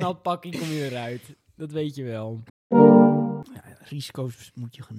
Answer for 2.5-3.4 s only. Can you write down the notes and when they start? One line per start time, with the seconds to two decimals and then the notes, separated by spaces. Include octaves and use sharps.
2.72 D3 G3 A#3 A#4